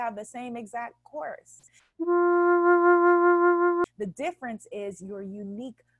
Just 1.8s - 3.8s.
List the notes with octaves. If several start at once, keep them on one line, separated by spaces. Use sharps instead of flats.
E4
F4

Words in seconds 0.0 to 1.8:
have the same exact course